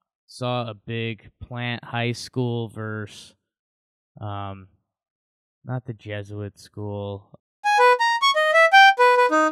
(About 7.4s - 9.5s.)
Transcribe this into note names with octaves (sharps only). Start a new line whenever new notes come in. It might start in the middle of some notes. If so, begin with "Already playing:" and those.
G#5
B4
A#5
C#6
D#5
E5
G5
B4
B4
D#4